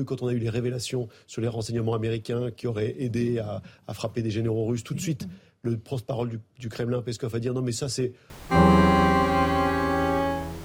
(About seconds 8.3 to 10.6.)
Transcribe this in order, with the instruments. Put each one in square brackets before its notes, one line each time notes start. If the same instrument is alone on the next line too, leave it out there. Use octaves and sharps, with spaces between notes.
[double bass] E2 F#3 [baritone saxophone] C4 [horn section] C#4 [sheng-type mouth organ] G4
[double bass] E2